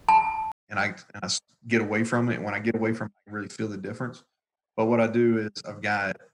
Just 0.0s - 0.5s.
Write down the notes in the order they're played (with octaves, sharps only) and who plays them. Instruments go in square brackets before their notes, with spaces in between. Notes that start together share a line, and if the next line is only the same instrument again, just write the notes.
[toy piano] A5